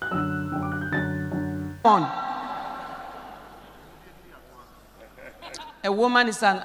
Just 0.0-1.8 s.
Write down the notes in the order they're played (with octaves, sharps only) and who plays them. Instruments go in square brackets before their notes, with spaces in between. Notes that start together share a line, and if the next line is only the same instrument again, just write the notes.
[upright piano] F#6
F#2 D3 E6
F#2 D3 G5
D6
F#6
G6
F#2 D3 A6
F#2 D3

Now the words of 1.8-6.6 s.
on. A woman is an